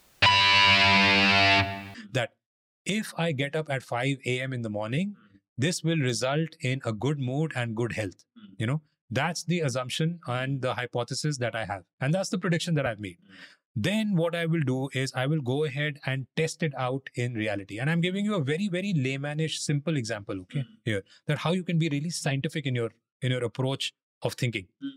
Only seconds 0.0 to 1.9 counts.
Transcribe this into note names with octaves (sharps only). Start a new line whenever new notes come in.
G2 B5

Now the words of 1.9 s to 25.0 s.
that if I get up at 5 a.m. in the morning, this will result in a good mood and good health. You know, that's the assumption and the hypothesis that I have. And that's the prediction that I've made. Then what I will do is I will go ahead and test it out in reality. And I'm giving you a very, very laymanish, simple example, okay, here, that how you can be really scientific in your in your approach of thinking.